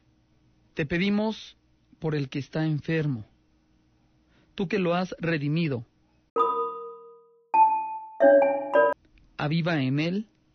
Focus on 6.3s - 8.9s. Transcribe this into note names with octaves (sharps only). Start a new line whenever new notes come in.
A#4 B5 D#6
A5
D4 C#5 E5
G#5
A#4 D5 B5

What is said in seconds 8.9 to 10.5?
aviva en él